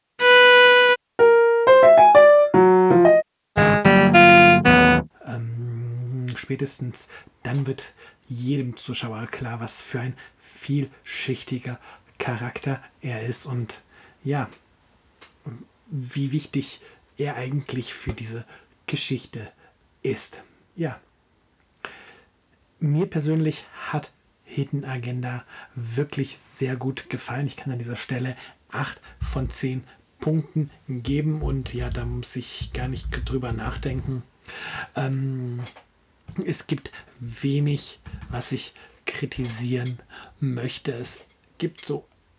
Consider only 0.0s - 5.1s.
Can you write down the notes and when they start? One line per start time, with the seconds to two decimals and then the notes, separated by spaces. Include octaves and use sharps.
0.22 B4
1.19 A#4
1.67 C5
1.83 E5
1.97 G#5
2.15 D5
2.54 F#3
2.90 F3
3.05 D#5
3.57 G#1 G2 C#3 G#3
3.84 G1 F#3 G3 A#3
4.14 F4
4.65 A1 D#2 F#3 B3